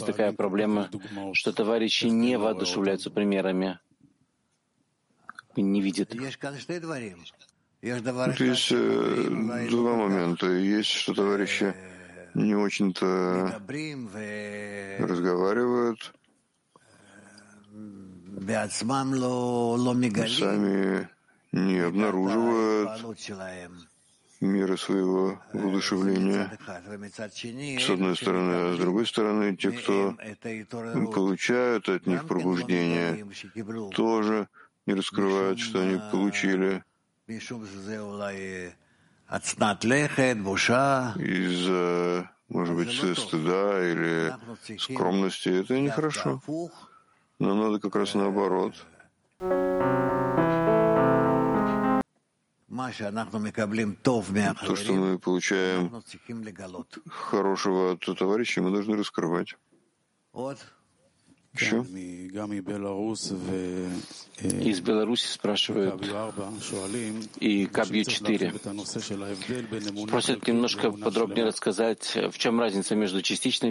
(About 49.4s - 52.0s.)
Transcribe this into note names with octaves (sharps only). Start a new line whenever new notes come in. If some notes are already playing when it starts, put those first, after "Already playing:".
Already playing: F#3
C#4
C3
C3
E3
A3
C3
C3
G#3
C4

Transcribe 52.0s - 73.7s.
То, что мы получаем хорошего от товарища, мы должны раскрывать. Еще? Из Беларуси спрашивают, и Кабью 4. Просят немножко подробнее рассказать, в чем разница между частичной